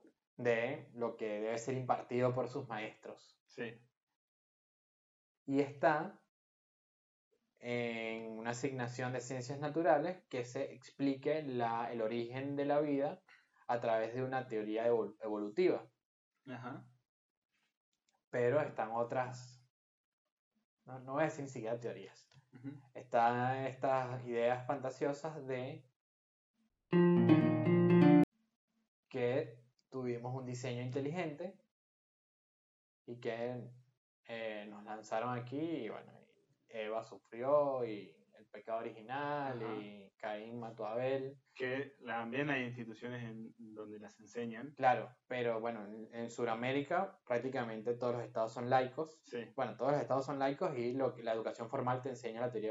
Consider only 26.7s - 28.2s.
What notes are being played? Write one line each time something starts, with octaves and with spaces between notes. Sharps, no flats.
F3
A#2
D#3 D#4
A#2
F3
F3
D3 D4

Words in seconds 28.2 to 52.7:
que tuvimos un diseño inteligente y que eh, nos lanzaron aquí y bueno, Eva sufrió y pecado original y Caín mató a Abel. Que también hay instituciones en donde las enseñan. Claro, pero bueno, en, Sudamérica prácticamente todos los estados son laicos. Sí. Bueno, todos los estados son laicos y lo, la educación formal te enseña la teoría